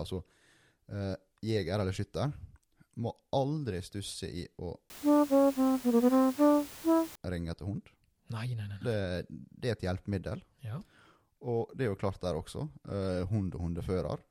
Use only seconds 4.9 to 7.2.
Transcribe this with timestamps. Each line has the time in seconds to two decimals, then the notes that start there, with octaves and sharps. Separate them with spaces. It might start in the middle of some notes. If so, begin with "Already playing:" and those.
5.03 D4
5.30 C#4
5.56 C4
5.84 B3
5.92 A#3
6.01 B3
6.10 C4
6.38 D4
6.85 E4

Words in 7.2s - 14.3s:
ringe etter hund. Nei, nei, nei. Det, det er et hjelpemiddel. Ja. Og det er jo klart der også. eh, hund og hundefører.